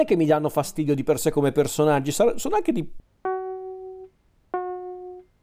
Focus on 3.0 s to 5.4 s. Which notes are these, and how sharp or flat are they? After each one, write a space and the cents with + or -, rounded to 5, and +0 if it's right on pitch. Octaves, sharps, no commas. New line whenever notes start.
F#4 +25
F#4 -35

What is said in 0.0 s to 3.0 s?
che mi danno fastidio di per sé come personaggi, sono anche di